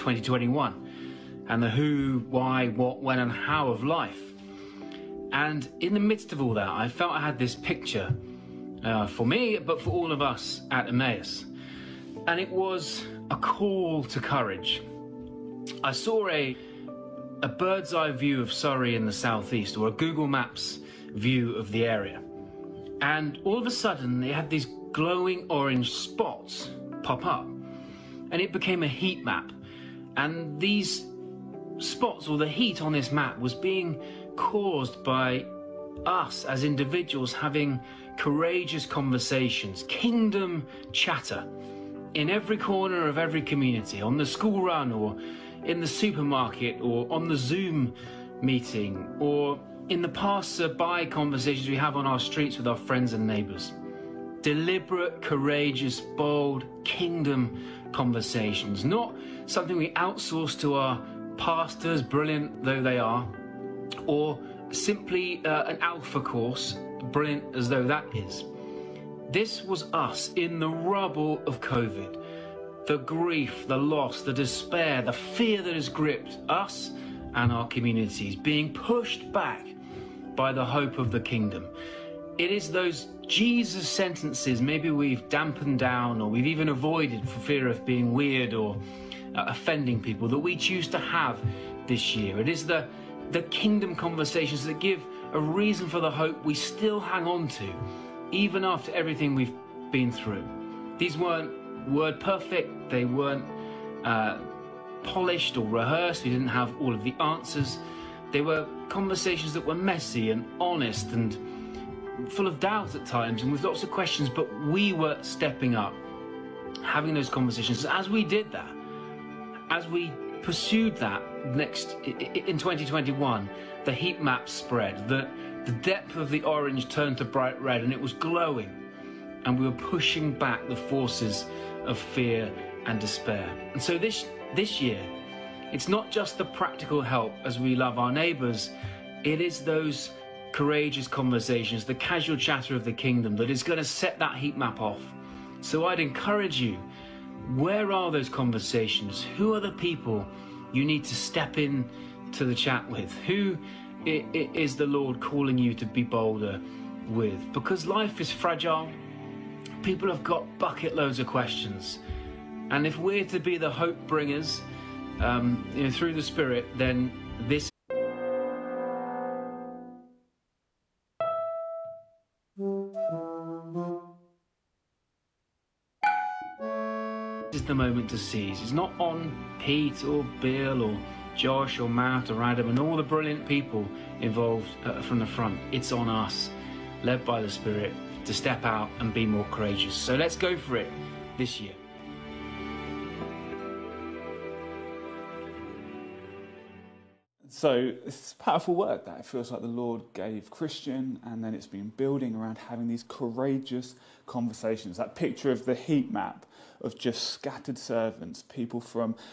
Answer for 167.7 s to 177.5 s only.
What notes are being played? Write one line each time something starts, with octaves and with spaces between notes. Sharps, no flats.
A#1 B3 C5
E5
G3
E5
E3
F3
F#5 G#5 F#6
A3 C#5